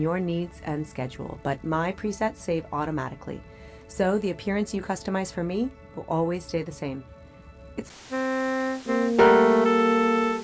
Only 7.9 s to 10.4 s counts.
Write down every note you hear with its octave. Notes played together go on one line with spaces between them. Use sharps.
C4
A#3 C4
G3 A3 A#4 F#5
A4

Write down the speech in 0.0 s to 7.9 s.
your needs and schedule, but my presets save automatically. So the appearance you customize for me will always stay the same. It's